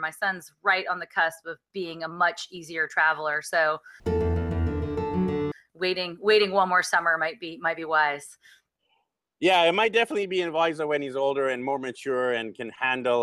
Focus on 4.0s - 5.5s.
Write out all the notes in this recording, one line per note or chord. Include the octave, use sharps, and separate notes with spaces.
E2 A4
E2
E2
E2
D3
D3
D3 A4
F#3
D3